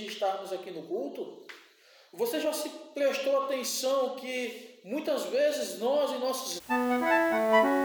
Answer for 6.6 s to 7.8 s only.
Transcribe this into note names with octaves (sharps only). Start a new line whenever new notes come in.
B3 A5
F#5
E4 F#5
A5
A3 F#5
B5
C#4 F#4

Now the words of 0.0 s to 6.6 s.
de estarmos aqui no culto? Você já se prestou atenção que muitas vezes nós em nossos